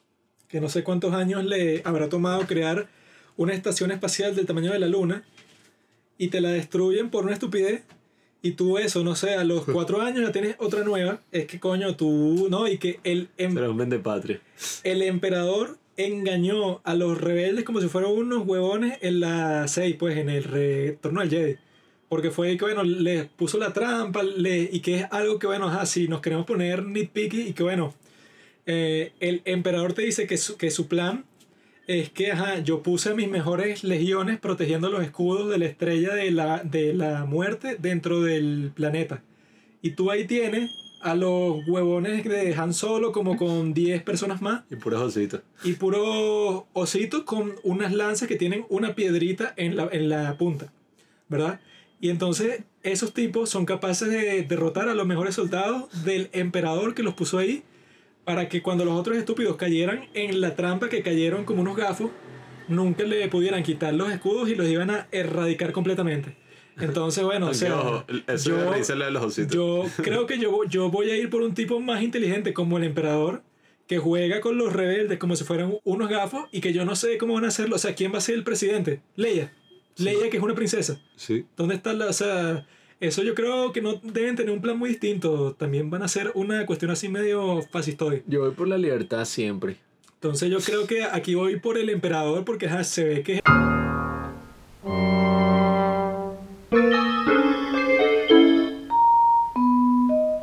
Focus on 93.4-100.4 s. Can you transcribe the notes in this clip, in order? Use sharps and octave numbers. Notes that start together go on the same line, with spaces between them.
D#1 D#2 D#6 F6 C7
F#2 G3 C6
A#3 A#4 B4 C#6 E6 A6
G#5 D#6 E6 A#6 G7
C#4 D4 G#4 A4 B4 C5
C5 D6 G6 C7
A4 D#5 F#5
C#4 E4 A4 G7
A#5
B3
D#5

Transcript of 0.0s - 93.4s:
que no sé cuántos años le habrá tomado crear una estación espacial del tamaño de la luna, y te la destruyen por una estupidez, y tú eso, no sé, a los cuatro años ya tienes otra nueva, es que coño, tú, ¿no? Y que el, em- patria. el emperador engañó a los rebeldes como si fueran unos huevones en la 6, pues en el retorno al Jedi. Porque fue que, bueno, les puso la trampa le- y que es algo que, bueno, si nos queremos poner nitpicky y que, bueno, eh, el emperador te dice que su, que su plan es que, ajá, yo puse a mis mejores legiones protegiendo los escudos de la estrella de la, de la muerte dentro del planeta. Y tú ahí tienes a los huevones de Han Solo como con 10 personas más Y puros ositos. y puros ositos con unas lanzas que tienen una piedrita en la, en la punta, ¿verdad? Y entonces esos tipos son capaces de derrotar a los mejores soldados del emperador que los puso ahí para que cuando los otros estúpidos cayeran en la trampa que cayeron como unos gafos, nunca le pudieran quitar los escudos y los iban a erradicar completamente. Entonces, bueno, o sea, ojo, eso yo- de los ositos. yo creo que yo, yo voy a ir por un tipo más inteligente como el emperador que juega con los rebeldes como si fueran unos gafos y que yo no sé cómo van a hacerlo. O sea, ¿quién va a ser el presidente? Leia. Leia, que es una princesa. Sí. ¿Dónde está la.? O sea, eso yo creo que no deben tener un plan muy distinto. También van a ser una cuestión así medio fascistoide. Yo voy por la libertad siempre. Entonces yo creo que aquí voy por el emperador porque ajá, se ve que es